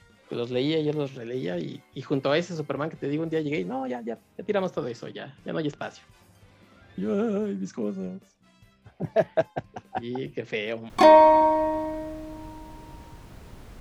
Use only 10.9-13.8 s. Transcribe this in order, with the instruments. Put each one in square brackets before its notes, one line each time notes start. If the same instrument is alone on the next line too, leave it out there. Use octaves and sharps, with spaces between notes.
[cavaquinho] D#4 F4 C#6